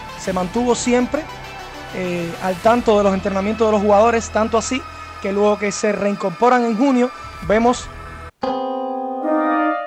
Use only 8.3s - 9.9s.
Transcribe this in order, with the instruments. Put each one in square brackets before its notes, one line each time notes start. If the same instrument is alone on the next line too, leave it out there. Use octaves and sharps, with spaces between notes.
[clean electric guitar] B3 C4 G#4
[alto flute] D#4 [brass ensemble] D5 D#5 F5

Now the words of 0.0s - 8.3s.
Se mantuvo siempre eh, al tanto de los entrenamientos de los jugadores, tanto así que luego que se reincorporan en junio, vemos